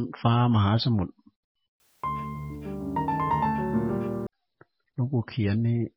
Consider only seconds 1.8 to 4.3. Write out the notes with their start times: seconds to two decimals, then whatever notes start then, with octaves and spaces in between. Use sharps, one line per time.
2.03 D2 C6
2.19 D2
2.34 D2
2.50 D3
2.65 G3
2.80 F#2
2.96 D#3 A#5
3.08 A5
3.12 D#3
3.20 C6
3.27 D2 A#5
3.42 A3 A5
3.58 F#3
3.73 A#2
3.89 G3
4.04 G3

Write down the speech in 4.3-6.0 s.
หลวงปู่เขียนนี่